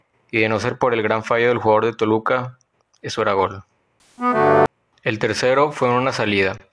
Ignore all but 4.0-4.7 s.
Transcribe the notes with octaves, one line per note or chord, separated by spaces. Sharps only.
B3
G2 D3 F#3 A3